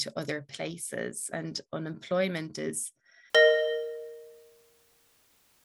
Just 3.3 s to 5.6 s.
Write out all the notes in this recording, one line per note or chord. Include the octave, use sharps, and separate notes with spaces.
A#4 D#5 A#6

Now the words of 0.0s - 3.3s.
to other places. And unemployment is